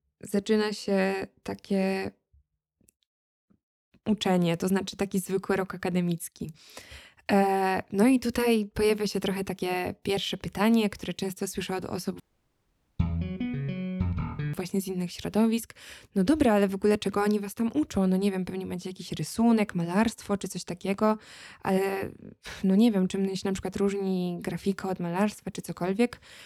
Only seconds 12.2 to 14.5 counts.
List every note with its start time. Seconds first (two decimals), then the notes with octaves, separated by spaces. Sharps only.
12.99 E2
13.21 F#3
13.40 B3
13.53 C#3
13.68 F#3
14.00 F2
14.17 D#1
14.39 D3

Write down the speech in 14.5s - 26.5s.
właśnie z innych środowisk. No dobra, ale w ogóle czego oni was tam uczą? No nie wiem, pewnie macie jakiś rysunek, malarstwo czy coś takiego, ale no nie wiem, czym się na przykład różni grafika od malarstwa czy cokolwiek.